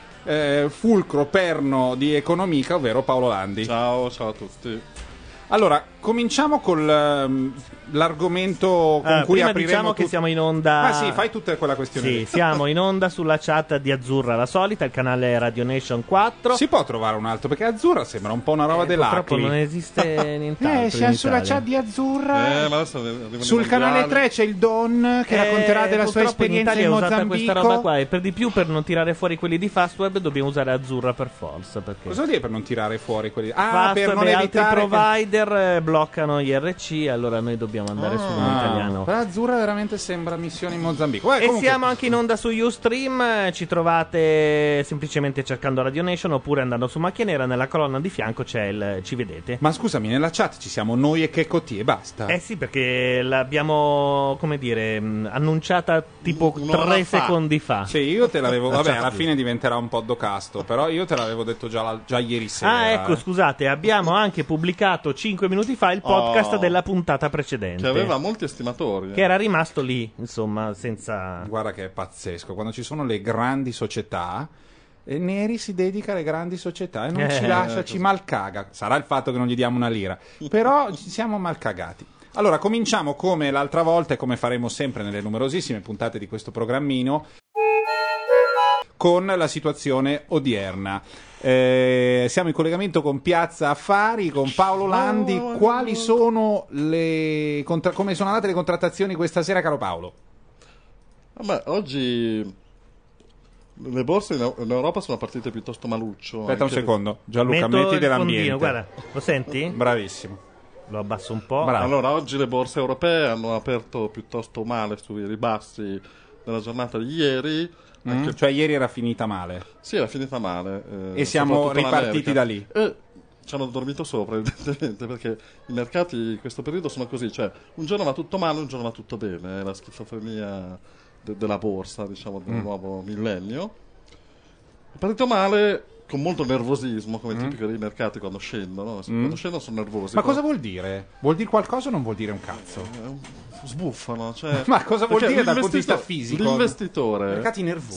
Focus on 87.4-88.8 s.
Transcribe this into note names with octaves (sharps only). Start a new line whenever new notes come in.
A4 G#5
D#5 A5 F6
B4 C#5 D5
F6
G#5 B5 E6